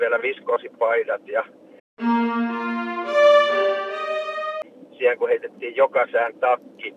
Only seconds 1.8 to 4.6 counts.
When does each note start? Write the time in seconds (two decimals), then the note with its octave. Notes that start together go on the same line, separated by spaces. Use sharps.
2.00 A#3
2.49 F4
3.05 D5
3.52 G4
3.91 D#5